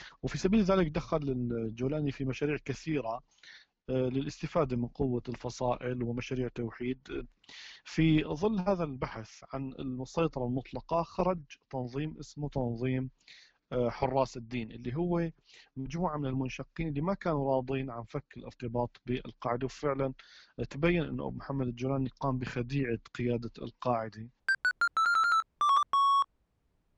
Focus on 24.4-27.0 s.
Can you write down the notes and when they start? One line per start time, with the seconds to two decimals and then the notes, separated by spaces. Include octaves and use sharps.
24.49 G6
24.65 F#6
24.81 F6
24.97 E6
25.06 F6
25.15 E6
25.24 F6
25.32 E6
25.61 D6
25.69 C#6
25.77 D6
25.93 C#6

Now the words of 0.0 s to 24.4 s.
وفي سبيل ذلك دخل الجولاني في مشاريع كثيرة للاستفادة من قوة الفصائل ومشاريع توحيد. في ظل هذا البحث عن السيطرة المطلقة خرج تنظيم اسمه تنظيم آه، حراس الدين اللي هو مجموعة من المنشقين اللي ما كانوا راضين عن فك الارتباط بالقاعدة. وفعلا تبين أنه أبو محمد الجولاني قام بخديعة قيادة القاعدة.